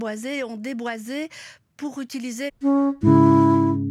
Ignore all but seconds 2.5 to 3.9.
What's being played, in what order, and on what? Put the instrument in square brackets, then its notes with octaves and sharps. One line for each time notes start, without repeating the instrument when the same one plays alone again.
[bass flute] C#4
[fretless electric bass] G#2 C#3 [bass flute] E4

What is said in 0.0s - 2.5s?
boisé, ont déboisé pour utiliser